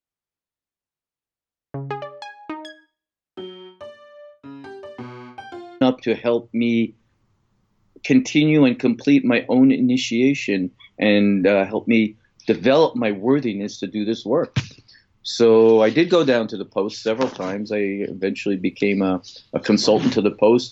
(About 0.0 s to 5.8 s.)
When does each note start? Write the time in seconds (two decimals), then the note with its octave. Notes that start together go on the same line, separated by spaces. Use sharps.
1.74 C#3
1.91 G#4
2.02 D5
2.22 G#5
2.50 D#4
2.65 G#6
3.37 F#3
3.81 D5
4.44 C#3
4.64 G4
4.83 D5
4.98 B2
5.38 G5
5.52 F4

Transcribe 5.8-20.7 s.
up to help me continue and complete my own initiation and uh, help me develop my worthiness to do this work. So I did go down to the Post several times. I eventually became a, a consultant to the Post,